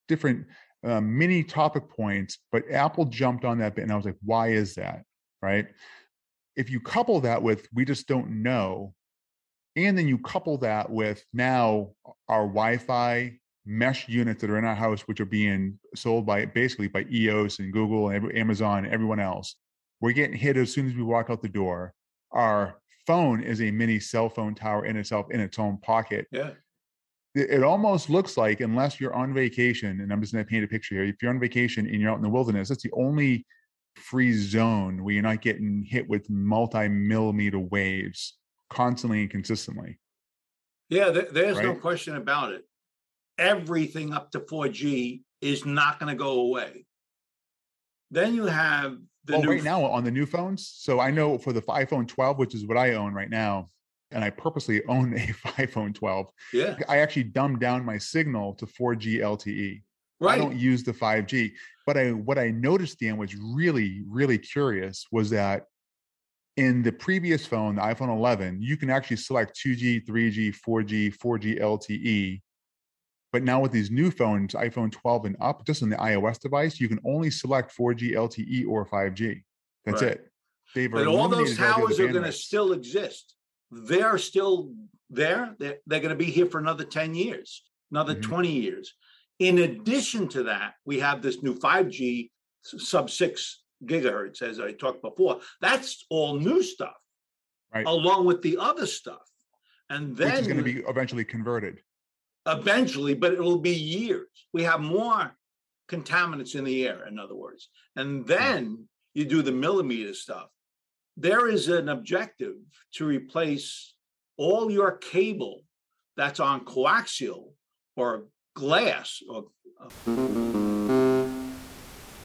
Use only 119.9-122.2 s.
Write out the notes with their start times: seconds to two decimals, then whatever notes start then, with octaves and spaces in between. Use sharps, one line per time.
120.07 A#2
120.17 C3
120.28 G#2
120.35 A#2
120.53 G#2
120.89 C3